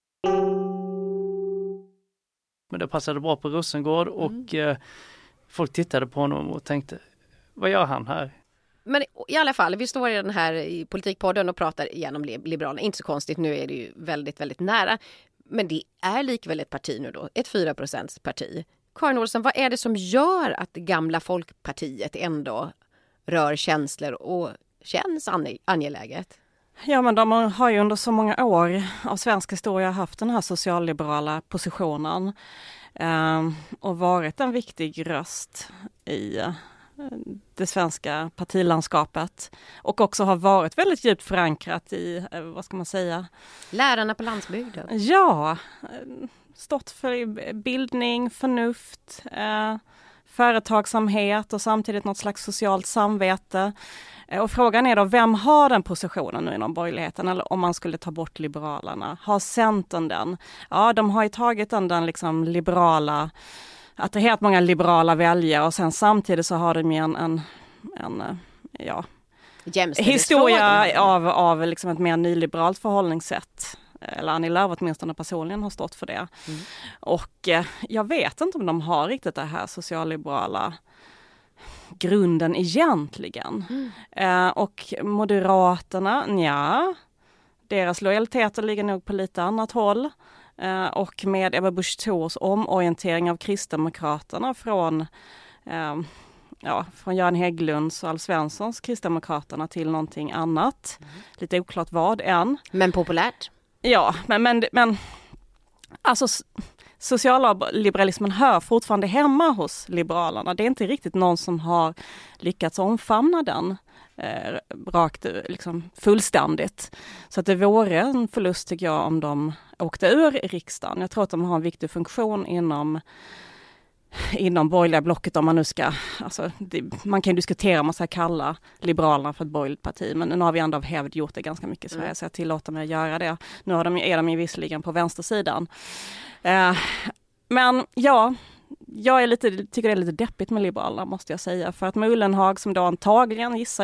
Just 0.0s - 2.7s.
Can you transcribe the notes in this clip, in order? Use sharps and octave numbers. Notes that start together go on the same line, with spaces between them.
F#3 G4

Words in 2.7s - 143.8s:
men det passade bra på Rosengård mm. och eh, folk tittade på honom och tänkte vad gör han här? Men i alla fall, vi står i den här i politikpodden och pratar igenom Liberalerna. Inte så konstigt, nu är det ju väldigt, väldigt nära. Men det är likväl ett parti nu då, ett 4% parti. Karin Olsson, vad är det som gör att det gamla Folkpartiet ändå rör känslor och känns angeläget? Ja men de har ju under så många år av svensk historia haft den här socialliberala positionen eh, och varit en viktig röst i eh, det svenska partilandskapet och också har varit väldigt djupt förankrat i, eh, vad ska man säga? Lärarna på landsbygden? Ja, eh, stått för bildning, förnuft, eh, företagsamhet och samtidigt något slags socialt samvete. Och frågan är då, vem har den positionen nu inom borgerligheten eller om man skulle ta bort Liberalerna? Har Centern den? Ja, de har ju tagit den, den liksom liberala attraherat många liberala väljare och sen samtidigt så har de ju en, en, en eh, ja, historia av, av liksom ett mer nyliberalt förhållningssätt. Eller Annie Lööf åtminstone personligen har stått för det. Mm. Och eh, jag vet inte om de har riktigt det här socialliberala grunden egentligen. Mm. Eh, och Moderaterna, ja, deras lojaliteter ligger nog på lite annat håll. Eh, och med Ebba Busch Thors omorientering av Kristdemokraterna från eh, ja, från Göran Hägglunds och Alf Svenssons Kristdemokraterna till någonting annat. Mm. Lite oklart vad än. Men populärt? Ja, men, men, men alltså socialliberalismen hör fortfarande hemma hos Liberalerna. Det är inte riktigt någon som har lyckats omfamna den eh, rakt liksom fullständigt. Så att det vore en förlust tycker jag om de åkte ur riksdagen. Jag tror att de har en viktig funktion inom inom borgerliga blocket om man nu ska, alltså, det, man kan diskutera om man ska kalla Liberalerna för ett borgerligt parti, men nu har vi ändå av hävd gjort det ganska mycket i Sverige, mm. så jag tillåter mig att göra det. Nu har de, är de ju visserligen på vänstersidan. Eh, men ja, jag är lite, tycker det är lite deppigt med Liberalerna måste jag säga. För att med Ullenhag som då antagligen, gissar